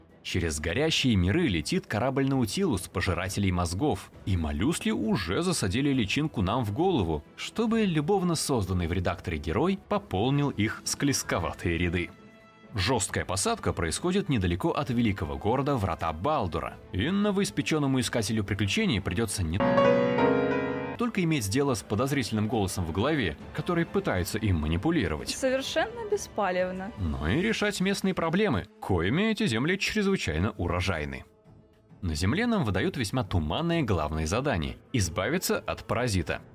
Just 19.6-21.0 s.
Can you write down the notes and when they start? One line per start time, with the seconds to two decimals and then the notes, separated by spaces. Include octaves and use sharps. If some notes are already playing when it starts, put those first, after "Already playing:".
Already playing: C#2 B2 F#3 C#5
19.77 C#5
19.85 B4
20.18 F2 C#3 G#3 B3 A#4
20.51 B4